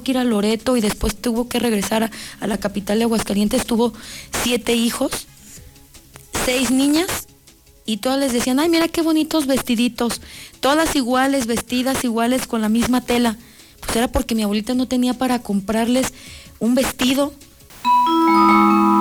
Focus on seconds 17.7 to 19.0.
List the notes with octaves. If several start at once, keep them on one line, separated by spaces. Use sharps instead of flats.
B3 B5
E4
E6
G#3
D#6
G#3 C#6
B3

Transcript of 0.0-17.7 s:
que ir a Loreto y después tuvo que regresar a, a la capital de Aguascalientes, tuvo siete hijos seis niñas y todas les decían, ay, mira qué bonitos vestiditos, todas iguales, vestidas iguales con la misma tela. Pues era porque mi abuelita no tenía para comprarles un vestido,